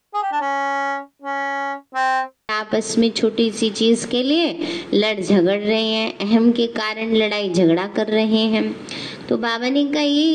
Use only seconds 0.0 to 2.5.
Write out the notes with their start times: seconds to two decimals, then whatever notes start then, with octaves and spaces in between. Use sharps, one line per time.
0.14 G#4
0.22 G4
0.32 D4
0.41 C#4
1.22 C#4
1.94 C4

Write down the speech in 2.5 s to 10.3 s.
आपस में छोटी सी चीज़ के लिए लड़ झगड़ रहे हैं, अहम के कारण लड़ाई झगड़ा कर रहे हैं। तो बाबा ने कहा, ये